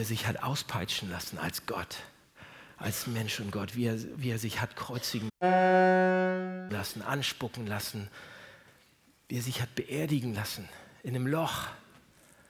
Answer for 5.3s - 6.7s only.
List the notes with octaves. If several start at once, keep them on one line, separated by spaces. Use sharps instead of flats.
F#3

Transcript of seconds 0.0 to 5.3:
er sich hat auspeitschen lassen als Gott, als Mensch und Gott, wie er, wie er sich hat kreuzigen